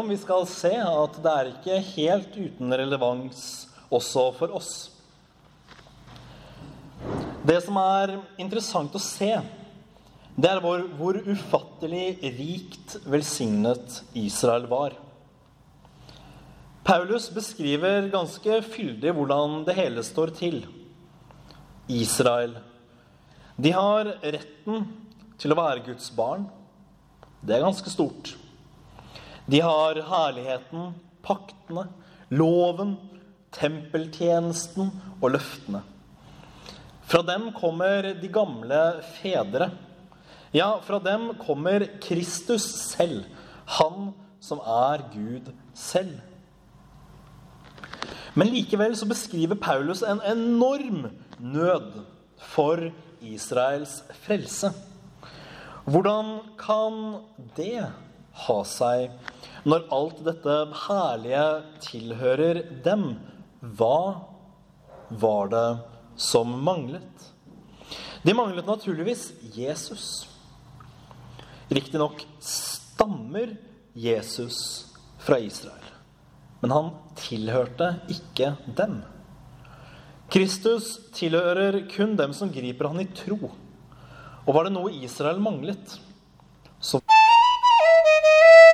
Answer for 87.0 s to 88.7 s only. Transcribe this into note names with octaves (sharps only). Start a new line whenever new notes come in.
A5
A#5
B5
B5
A#5
D#5
E5
D#5
D#5
E5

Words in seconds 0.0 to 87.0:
om vi skal se at det er ikke helt uten relevans også for oss. Det som er interessant å se, det er hvor, hvor ufattelig rikt velsignet Israel var. Paulus beskriver ganske fyldig hvordan det hele står til. Israel. De har retten til å være Guds barn. Det er ganske stort. De har herligheten, paktene, loven, tempeltjenesten og løftene. Fra dem kommer de gamle fedre. Ja, fra dem kommer Kristus selv, han som er Gud selv. Men likevel så beskriver Paulus en enorm nød for Israels frelse. Hvordan kan det ha seg når alt dette herlige tilhører dem? Hva var det som manglet? De manglet naturligvis Jesus. Riktignok stammer Jesus fra Israel, men han tilhørte ikke dem. Kristus tilhører kun dem som griper han i tro. Og var det noe Israel manglet, så